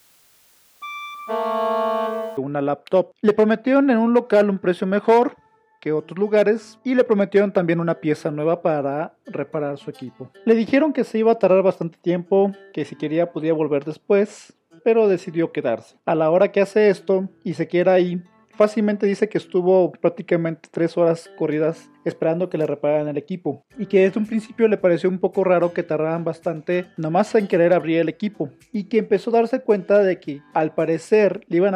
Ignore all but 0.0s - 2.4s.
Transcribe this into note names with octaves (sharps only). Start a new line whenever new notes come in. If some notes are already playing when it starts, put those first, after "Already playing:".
D6
A3 A#3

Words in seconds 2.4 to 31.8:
una laptop. Le prometieron en un local un precio mejor, que otros lugares y le prometieron también una pieza nueva para reparar su equipo. Le dijeron que se iba a tardar bastante tiempo, que si quería podía volver después, pero decidió quedarse. A la hora que hace esto y se queda ahí, fácilmente dice que estuvo prácticamente tres horas corridas esperando que le repararan el equipo y que desde un principio le pareció un poco raro que tardaran bastante nomás en querer abrir el equipo y que empezó a darse cuenta de que al parecer le iban